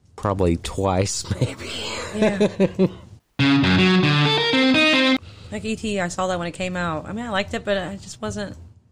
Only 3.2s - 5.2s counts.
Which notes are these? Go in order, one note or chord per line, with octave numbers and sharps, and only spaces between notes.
C#3
F#2
F#3
D3
A4
A#4
C4
D#4
C4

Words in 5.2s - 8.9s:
like E.T., I saw that when it came out. I mean, I liked it, but I just wasn't.